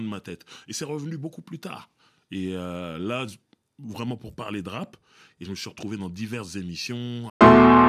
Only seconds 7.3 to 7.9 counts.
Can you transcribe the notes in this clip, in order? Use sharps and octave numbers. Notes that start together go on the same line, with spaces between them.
E2 B2 A3 C6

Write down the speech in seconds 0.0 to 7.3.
de ma tête. Et c'est revenu beaucoup plus tard. Et euh, là, vraiment pour parler de rap, et je me suis retrouvé dans diverses émissions,